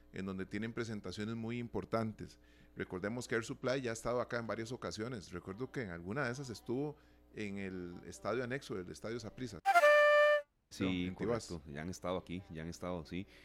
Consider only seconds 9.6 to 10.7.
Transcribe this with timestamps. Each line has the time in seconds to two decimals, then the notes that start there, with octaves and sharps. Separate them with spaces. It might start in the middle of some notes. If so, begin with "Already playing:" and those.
9.66 G5
9.74 F5
9.81 D5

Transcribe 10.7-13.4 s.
Sí, correcto. Ya han estado aquí, ya han estado, sí.